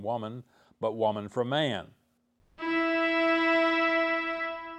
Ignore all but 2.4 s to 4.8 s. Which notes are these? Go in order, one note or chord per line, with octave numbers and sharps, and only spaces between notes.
E4 E5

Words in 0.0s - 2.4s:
woman, but woman from man.